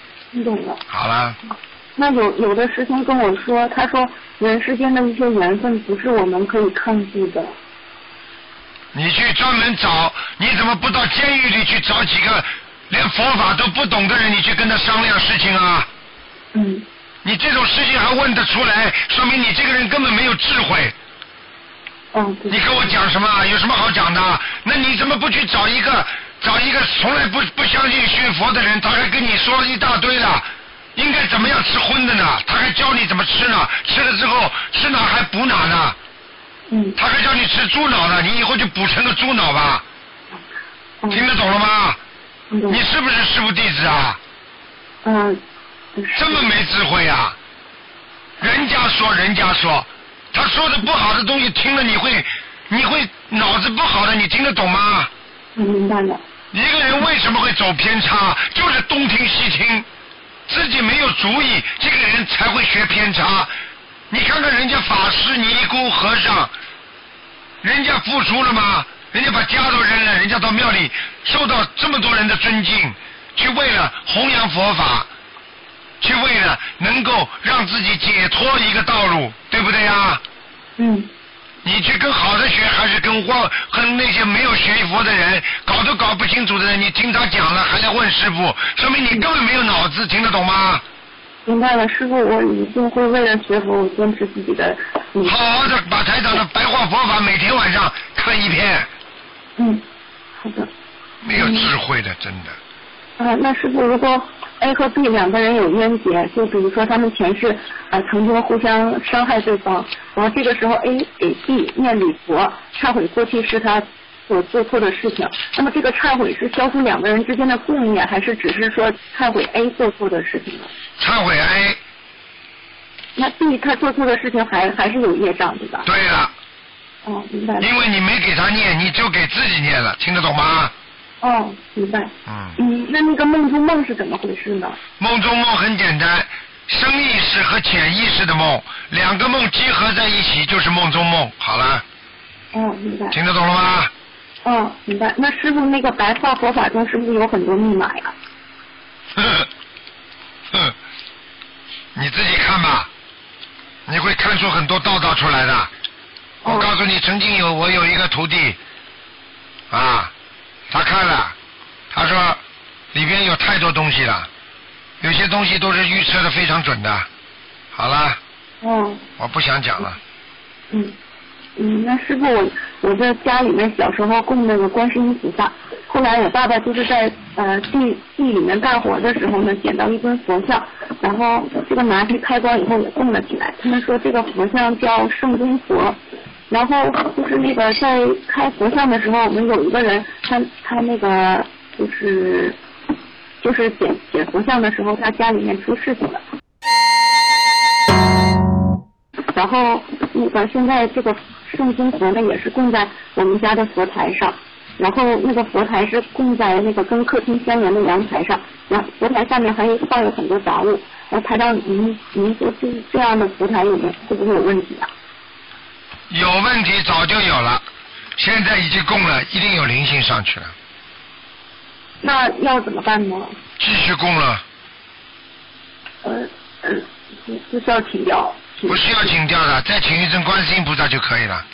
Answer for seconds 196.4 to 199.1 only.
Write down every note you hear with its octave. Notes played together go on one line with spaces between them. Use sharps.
A#5 C7
C#2 F#2